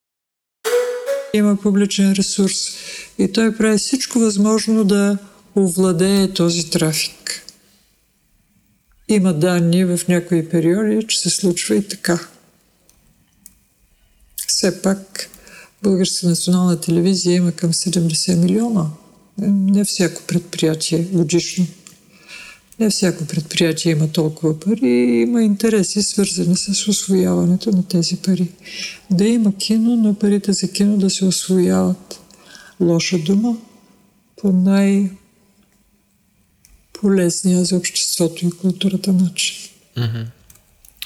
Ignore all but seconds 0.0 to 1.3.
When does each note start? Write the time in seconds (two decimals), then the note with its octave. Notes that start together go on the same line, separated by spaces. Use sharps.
0.65 A4
0.70 B4
1.07 C#5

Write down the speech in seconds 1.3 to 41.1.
има публичен ресурс и той прави всичко възможно да овладее този трафик. Има данни в някои периоди, че се случва и така. Все пак Българска национална телевизия има към 70 милиона. Не всяко предприятие годишно. Не всяко предприятие има толкова пари и има интереси, свързани с освояването на тези пари. Да има кино, но парите за кино да се освояват. Лоша дума по най- полезния за обществото и културата начин.